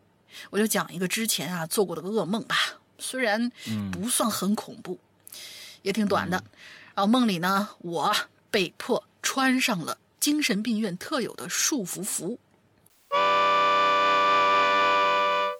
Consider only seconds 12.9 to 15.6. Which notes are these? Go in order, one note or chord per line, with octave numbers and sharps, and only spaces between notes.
B4 D5